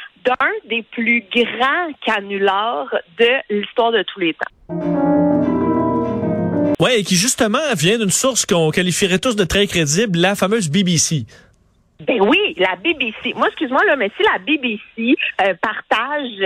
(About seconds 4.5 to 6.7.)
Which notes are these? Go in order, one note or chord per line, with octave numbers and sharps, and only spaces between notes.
F3 D#4
F3 D4
C#4
F3
D4
F2
B2 D#4
G3 E4
A#3 E4
D#4
B2 E4
A#3
G#2
F3 D#4
F3
F#3 D4